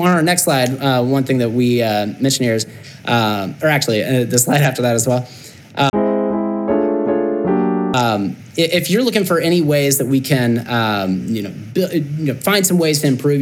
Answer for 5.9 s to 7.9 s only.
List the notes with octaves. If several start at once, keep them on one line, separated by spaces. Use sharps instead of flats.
G#3 C4 E4
G#3 C4 E4
A3 D4 F4 G#4 C#5
A3 D4 F4 G#4 C#5
F#3 A#3 D4 G4